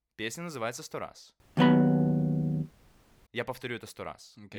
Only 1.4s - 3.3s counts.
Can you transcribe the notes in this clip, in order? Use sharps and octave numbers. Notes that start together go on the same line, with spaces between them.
D#2 F#3 B3 B5